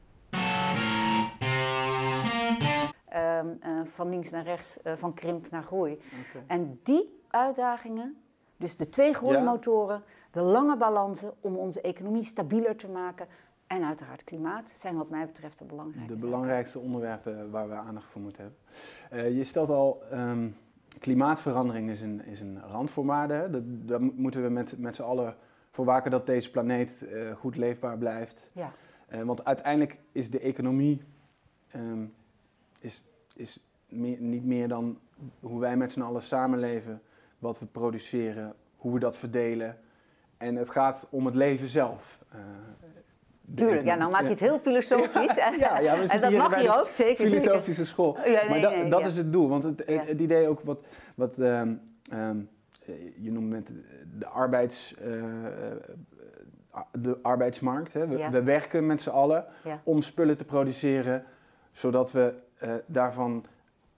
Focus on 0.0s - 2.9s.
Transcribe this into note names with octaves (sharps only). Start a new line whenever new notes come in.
F#3 A4
A2 A#4
C3
A#3 F5
D3 D4